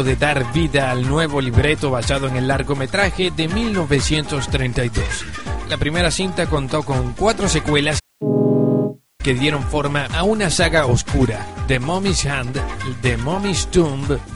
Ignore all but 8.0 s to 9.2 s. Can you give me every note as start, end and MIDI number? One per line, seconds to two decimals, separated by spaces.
8.22 8.87 47
8.22 8.87 50
8.22 8.87 52
8.22 8.87 55
8.22 8.87 56
8.22 8.87 68